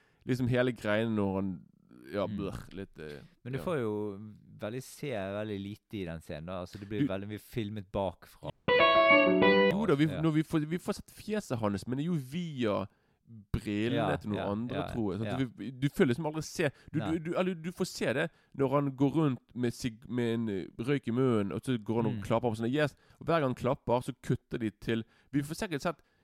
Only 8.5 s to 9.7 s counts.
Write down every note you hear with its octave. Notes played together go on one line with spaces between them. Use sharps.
B4
E4 C#5
E4
D4
F#3
G3 B4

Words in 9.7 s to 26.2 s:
Jo da, vi, ja. når vi, får, vi får sett fjeset hans, men det er jo via brillene Ja, til noen ja, andre, ja, tror jeg. Sant? ja. Du, du føler liksom aldri se du, Nei. du, du, eller, du får se det når han går rundt med, sig, med en eh, røyk i munnen, og så går han og Mm. klapper på yes. Og hver gang han klapper, så kutter de til Vi får sikkert sett